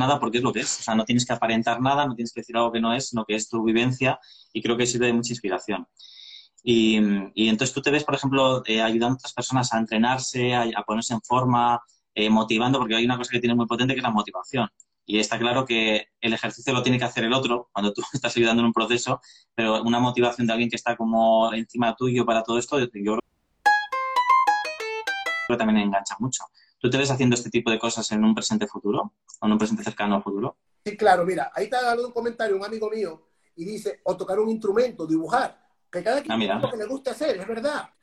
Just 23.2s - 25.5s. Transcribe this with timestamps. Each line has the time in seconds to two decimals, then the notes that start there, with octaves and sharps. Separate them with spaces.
23.66 G#5
23.92 C5
24.16 B5
24.29 C6
24.47 G#5
24.65 D#5
24.80 A4
25.07 G5
25.26 E5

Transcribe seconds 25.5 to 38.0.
que también engancha mucho. ¿Tú te ves haciendo este tipo de cosas en un presente futuro? ¿O en un presente cercano al futuro? Sí, claro, mira, ahí está dando un comentario un amigo mío y dice, o tocar un instrumento, dibujar, que cada quien ah, lo que le gusta hacer, es verdad.